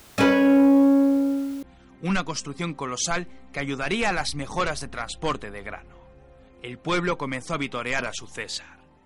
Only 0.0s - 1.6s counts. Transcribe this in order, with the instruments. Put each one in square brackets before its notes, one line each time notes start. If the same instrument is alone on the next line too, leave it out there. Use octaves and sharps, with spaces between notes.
[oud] C#4 B4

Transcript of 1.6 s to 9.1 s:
Una construcción colosal que ayudaría a las mejoras de transporte de grano. El pueblo comenzó a vitorear a su César.